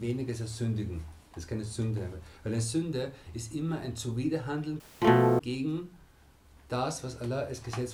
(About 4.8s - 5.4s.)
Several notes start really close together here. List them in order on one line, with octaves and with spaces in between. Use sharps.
F3 A3 B2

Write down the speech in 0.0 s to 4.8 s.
weniger ist als sündigen. Das ist keine Sünde. Weil eine Sünde ist immer ein Zuwiderhandeln